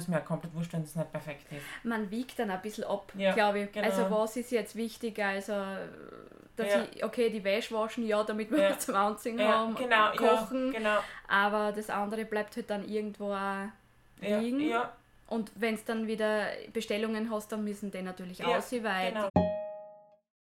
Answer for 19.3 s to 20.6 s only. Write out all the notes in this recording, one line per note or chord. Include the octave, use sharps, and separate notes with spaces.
D#5 G#5